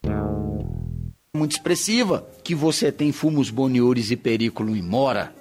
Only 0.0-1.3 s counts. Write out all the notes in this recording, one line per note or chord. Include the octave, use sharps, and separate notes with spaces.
D2 G#2
E1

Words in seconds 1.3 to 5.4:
muito expressiva, que você tem fumos boniores e perículo em mora.